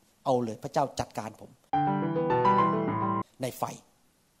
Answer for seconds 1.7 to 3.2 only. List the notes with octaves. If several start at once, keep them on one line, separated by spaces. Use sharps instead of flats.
D3 G5
G3
E3
B3
B2 A5
G3 B5
E3 C6
A3
A2
G3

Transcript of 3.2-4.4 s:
ในไฟ